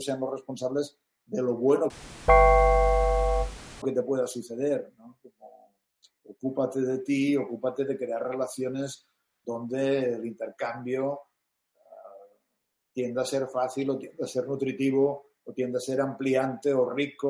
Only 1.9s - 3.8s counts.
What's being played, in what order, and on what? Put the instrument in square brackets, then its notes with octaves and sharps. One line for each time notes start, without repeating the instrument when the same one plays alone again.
[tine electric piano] G1 B4 E5 G5 C#6 C7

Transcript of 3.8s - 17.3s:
que te pueda suceder. ¿no? ocúpate de ti, ocúpate de crear relaciones donde el intercambio uh, tiende a ser fácil o tiende a ser nutritivo o tiende a ser ampliante o rico